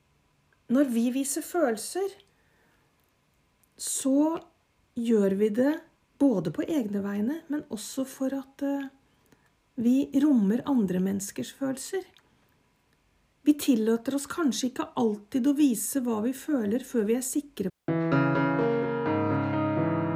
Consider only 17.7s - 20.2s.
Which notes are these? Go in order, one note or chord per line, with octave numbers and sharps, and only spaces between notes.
E3
C#3
C#3
A#3
A#3
G#2
C#3
D#4
E3